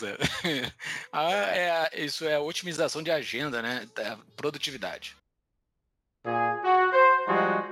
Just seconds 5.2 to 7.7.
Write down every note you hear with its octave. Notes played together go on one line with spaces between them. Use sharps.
A#2 G#4
F#4
C5
F3 G3 G#3 D#4 F#4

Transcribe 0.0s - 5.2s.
é. Ah, é a- isso é a otimização de agenda, né? Da produtividade.